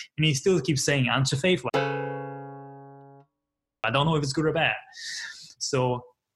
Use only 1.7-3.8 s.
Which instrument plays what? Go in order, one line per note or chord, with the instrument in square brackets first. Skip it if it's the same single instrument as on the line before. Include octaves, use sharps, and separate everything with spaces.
[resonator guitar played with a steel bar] C#3 [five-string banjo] A4 B4 C5